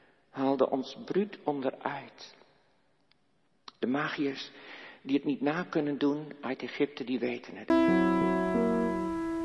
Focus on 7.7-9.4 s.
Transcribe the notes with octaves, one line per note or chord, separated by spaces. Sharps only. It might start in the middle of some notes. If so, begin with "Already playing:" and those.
Already playing: C4 E4
F#3
F#3
A#3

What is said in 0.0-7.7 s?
haalde ons bruut onderuit. De magiërs die het niet na kunnen doen uit Egypte, die weten het.